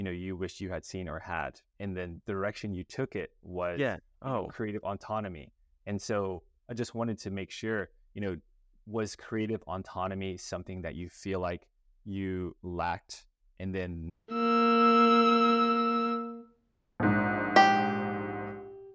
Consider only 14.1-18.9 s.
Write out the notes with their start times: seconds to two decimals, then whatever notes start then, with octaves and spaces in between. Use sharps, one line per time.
14.32 A#3 E6
17.00 A#1 G#2
17.56 G4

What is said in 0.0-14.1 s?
know you wish you had seen or had, and then the direction you took it was yeah, oh, creative autonomy. And so I just wanted to make sure, you know, was creative autonomy something that you feel like you lacked, and then